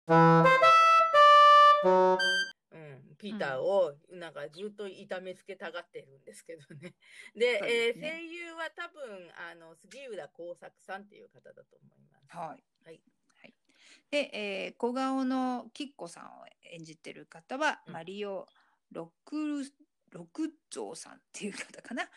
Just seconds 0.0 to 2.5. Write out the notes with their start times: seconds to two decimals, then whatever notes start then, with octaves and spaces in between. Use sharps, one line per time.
0.09 E3
0.44 C5
0.62 E5
1.14 D5
1.84 F#3
2.19 G6